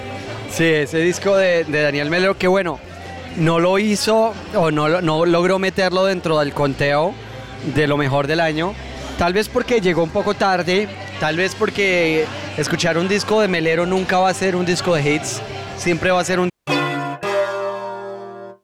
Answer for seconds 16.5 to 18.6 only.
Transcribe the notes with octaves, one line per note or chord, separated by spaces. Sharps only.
C#3 F4 B4
A#2 G3